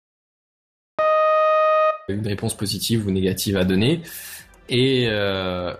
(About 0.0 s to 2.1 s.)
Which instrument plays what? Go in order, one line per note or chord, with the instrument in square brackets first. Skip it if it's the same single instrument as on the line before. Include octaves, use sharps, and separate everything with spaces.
[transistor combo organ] D#5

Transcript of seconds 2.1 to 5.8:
une réponse positive ou négative à donner. Et, euh,